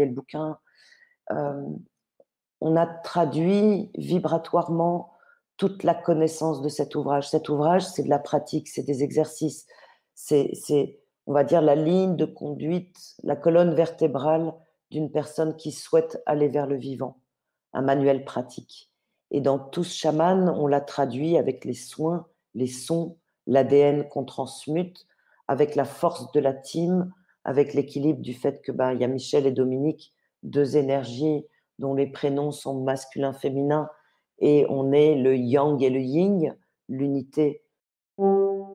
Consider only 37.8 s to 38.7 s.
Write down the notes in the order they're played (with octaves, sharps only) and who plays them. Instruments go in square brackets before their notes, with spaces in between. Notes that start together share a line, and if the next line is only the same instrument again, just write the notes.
[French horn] G3